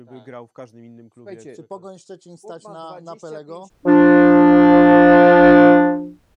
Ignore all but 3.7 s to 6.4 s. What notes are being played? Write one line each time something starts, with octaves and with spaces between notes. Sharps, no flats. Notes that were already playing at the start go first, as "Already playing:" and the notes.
F3 D4